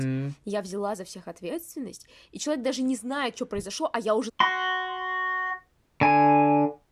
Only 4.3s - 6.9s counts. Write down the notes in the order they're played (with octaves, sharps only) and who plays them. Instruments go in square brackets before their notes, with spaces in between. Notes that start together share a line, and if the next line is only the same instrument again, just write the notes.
[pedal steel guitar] F#4 C6
D3 G#5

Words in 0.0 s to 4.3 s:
Mm-hmm. Я взяла за всех ответственность, и человек даже не знает, что произошло, а я уже